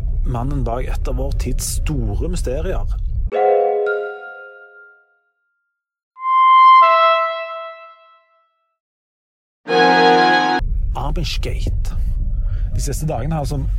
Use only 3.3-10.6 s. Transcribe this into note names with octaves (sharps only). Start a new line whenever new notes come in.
G#4 B4 C5 D#5 F5 F#5
F6
C6
E5
D#3 F3 C4 A#4 F#5 G#5